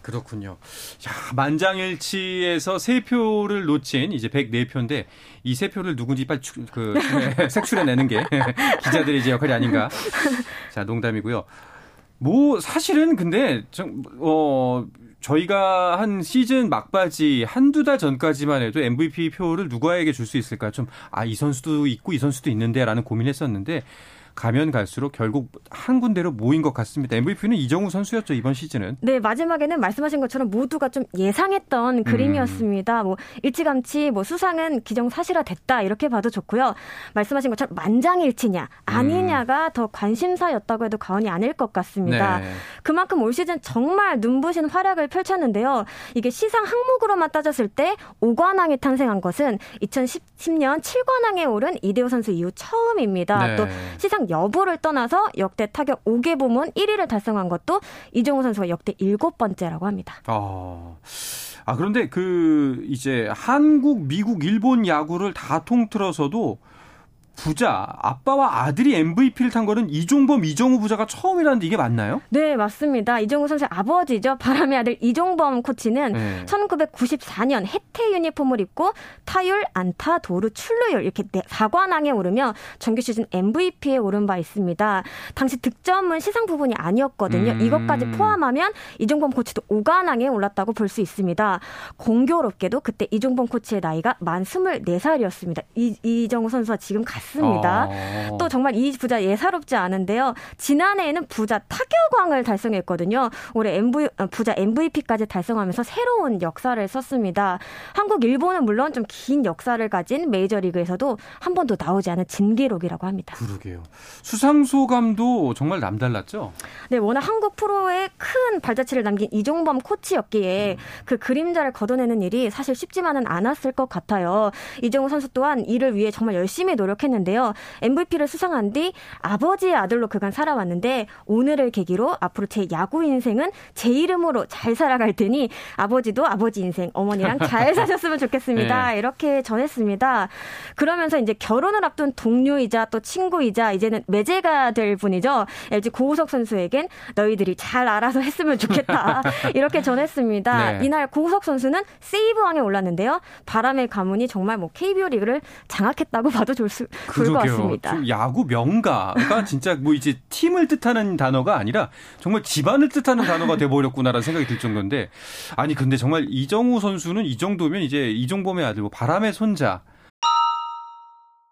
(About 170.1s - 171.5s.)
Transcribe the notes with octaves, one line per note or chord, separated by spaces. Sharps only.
A#5 D#6 E6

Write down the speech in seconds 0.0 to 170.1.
그렇군요. 자, 만장일치에서 3표를 놓친 이제 104표인데 이 3표를 누군지 빨리 그 색출해내는 게 기자들의 이제 역할이 아닌가. 자, 농담이고요. 뭐 사실은 근데 어 저희가 한 시즌 막바지 한두 달 전까지만 해도 MVP 표를 누구에게 줄 수 있을까 좀 아 이 선수도 있고 이 선수도 있는데 라는 고민했었는데 가면 갈수록 결국 한 군데로 모인 것 같습니다. MVP는 이정우 선수였죠 이번 시즌은. 네 마지막에는 말씀하신 것처럼 모두가 좀 예상했던 그림이었습니다. 음. 뭐 일찌감치 뭐 수상은 기정사실화 됐다 이렇게 봐도 좋고요. 말씀하신 것처럼 만장일치냐 아니냐가 음. 더 관심사였다고 해도 과언이 아닐 것 같습니다. 네. 그만큼 올 시즌 정말 눈부신 활약을 펼쳤는데요. 이게 시상 항목으로만 따졌을 때 5관왕이 탄생한 것은 2010년 7관왕에 오른 이대호 선수 이후 처음입니다. 네. 또 시상 여부를 떠나서 역대 타격 5개 부문 1위를 달성한 것도 이종우 선수가 역대 7번째라고 합니다. 아. 아, 그런데 그, 이제 한국, 미국, 일본 야구를 다 통틀어서도 부자, 아빠와 아들이 MVP를 탄 거는 이종범, 이정우 부자가 처음이라는데 이게 맞나요? 네, 맞습니다. 이정우 선수의 아버지죠. 바람의 아들 이종범 코치는 네. 1994년 혜태 유니폼을 입고 타율, 안타, 도루, 출루율 이렇게 4관왕에 네, 오르며 정규 시즌 MVP에 오른 바 있습니다. 당시 득점은 시상 부분이 아니었거든요. 음. 이것까지 포함하면 이종범 코치도 5관왕에 올랐다고 볼 수 있습니다. 공교롭게도 그때 이종범 코치의 나이가 만 24살이었습니다. 이, 이정우 선수와 지금 같 같습니다. 어. 또 정말 이 부자 예사롭지 않은데요. 지난해에는 부자 타격왕을 달성했거든요. 올해 MV, 어, 부자 MVP까지 달성하면서 새로운 역사를 썼습니다. 한국, 일본은 물론 좀 긴 역사를 가진 메이저리그에서도 한 번도 나오지 않은 진기록이라고 합니다. 그러게요. 수상 소감도 정말 남달랐죠? 네, 워낙 한국 프로에 큰 발자취를 남긴 이종범 코치였기에 음. 그 그림자를 걷어내는 일이 사실 쉽지만은 않았을 것 같아요. 이종우 선수 또한 이를 위해 정말 열심히 노력했는데 했는데요. MVP를 수상한 뒤 아버지의 아들로 그간 살아왔는데 오늘을 계기로 앞으로 제 야구 인생은 제 이름으로 잘 살아갈 테니 아버지도 아버지 인생, 어머니랑 잘 사셨으면 좋겠습니다. 네. 이렇게 전했습니다. 그러면서 이제 결혼을 앞둔 동료이자 또 친구이자 이제는 매제가 될 분이죠. LG 고우석 선수에겐 너희들이 잘 알아서 했으면 좋겠다. 이렇게 전했습니다. 네. 이날 고우석 선수는 세이브왕에 올랐는데요. 바람의 가문이 정말 뭐 KBO 리그를 장악했다고 봐도 좋을 수, 같습니다. 야구 명가가 진짜 뭐 이제 팀을 뜻하는 단어가 아니라 정말 집안을 뜻하는 단어가 돼버렸구나라는 생각이 들 정도인데 아니 근데 정말 이정우 선수는 이 정도면 이제 이종범의 아들 뭐 바람의 손자